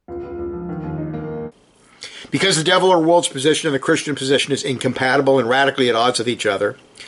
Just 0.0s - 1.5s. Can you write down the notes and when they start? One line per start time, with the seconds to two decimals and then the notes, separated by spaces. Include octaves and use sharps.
0.08 C#2
0.23 C#2
0.39 C#2
0.53 F3
0.69 D#3
0.83 D#2
0.98 D#4
1.14 A#3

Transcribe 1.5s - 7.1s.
Because the devil or world's position and the Christian position is incompatible and radically at odds with each other,